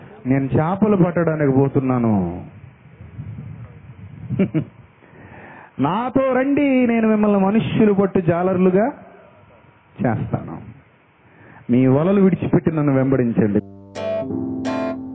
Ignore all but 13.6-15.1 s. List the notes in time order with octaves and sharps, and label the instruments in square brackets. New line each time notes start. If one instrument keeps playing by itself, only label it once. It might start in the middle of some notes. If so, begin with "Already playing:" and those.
Already playing: [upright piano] G2
[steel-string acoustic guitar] D2 D3 A3 [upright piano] G2
[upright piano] C3
F2 A2
[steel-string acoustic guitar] F2 D3 A3 F4